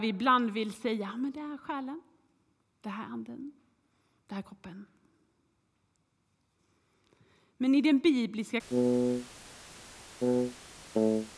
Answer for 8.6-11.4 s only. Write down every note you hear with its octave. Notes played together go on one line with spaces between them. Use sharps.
B2
B2
A2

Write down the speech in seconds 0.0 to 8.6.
vi ibland vill säga men det här är själen, det här är anden, det här är kroppen. Men i den bibliska